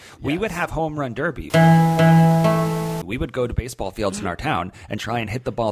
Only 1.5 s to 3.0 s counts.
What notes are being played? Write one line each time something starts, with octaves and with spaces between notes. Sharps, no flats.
E3
E3
A3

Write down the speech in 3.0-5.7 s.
We would go to baseball fields in our town and try and hit the ball